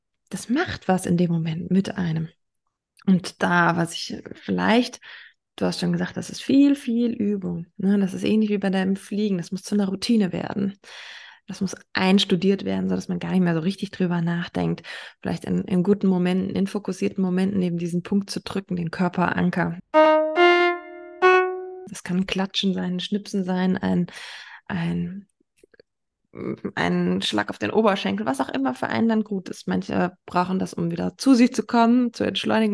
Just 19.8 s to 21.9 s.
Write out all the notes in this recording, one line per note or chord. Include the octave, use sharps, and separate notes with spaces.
D#4
F4
F#4